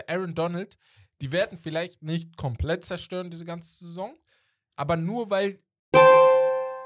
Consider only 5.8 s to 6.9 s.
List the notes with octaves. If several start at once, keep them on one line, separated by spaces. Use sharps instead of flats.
C5 G5 A5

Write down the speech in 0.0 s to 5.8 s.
Aaron Donald, die werden vielleicht nicht komplett zerstören diese ganze Saison, aber nur weil